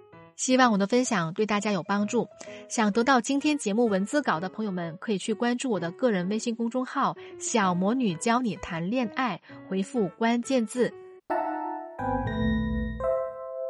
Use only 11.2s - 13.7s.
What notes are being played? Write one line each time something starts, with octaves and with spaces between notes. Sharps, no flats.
D#4 F4 E5 F#5 A5 A#5
G#1 B3 C4 B4 G5 G#5
A#1 D#2 B2 A3 B4 A#6
C5 E5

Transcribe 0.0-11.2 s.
希望我的分享对大家有帮助。想得到今天节目文字稿的朋友们，可以去关注我的个人微信公众号“小魔女教你谈恋爱”，回复关键字